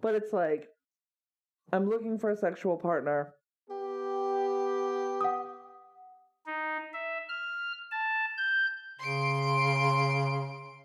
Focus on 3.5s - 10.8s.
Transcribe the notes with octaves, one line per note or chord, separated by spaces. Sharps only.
B3 G4
F#5 D#6
D#4
E5
F6
A5
G6
C#3 C6 D7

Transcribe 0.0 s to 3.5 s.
but it's like, "I'm looking for a sexual partner."